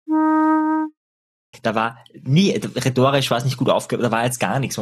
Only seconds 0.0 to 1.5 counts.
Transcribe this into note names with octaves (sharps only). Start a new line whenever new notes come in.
D#4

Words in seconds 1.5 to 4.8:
da war nie rhetorisch war es nicht gut aufge, da war jetzt gar nichts, wo